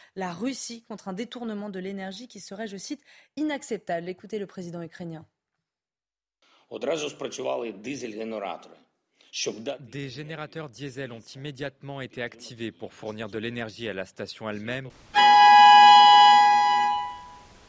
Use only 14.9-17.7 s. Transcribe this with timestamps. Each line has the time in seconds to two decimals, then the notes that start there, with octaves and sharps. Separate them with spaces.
15.14 G#5 B5